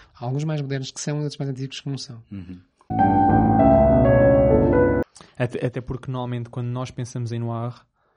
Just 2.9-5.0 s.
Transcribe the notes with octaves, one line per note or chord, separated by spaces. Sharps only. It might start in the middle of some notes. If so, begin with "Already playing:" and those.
Already playing: A1 F#5
G2 G5
A1 G5
C#2 E5
B2
C#5
C#2
G1 A4
B4